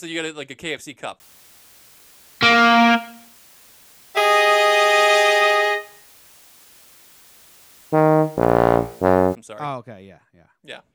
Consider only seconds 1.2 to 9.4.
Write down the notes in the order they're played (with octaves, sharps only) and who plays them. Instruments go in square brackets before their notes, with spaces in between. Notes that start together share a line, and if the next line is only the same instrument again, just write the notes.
[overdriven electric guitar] A#3
[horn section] G4 G#4 D#5
[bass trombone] D#3
A#1
F#2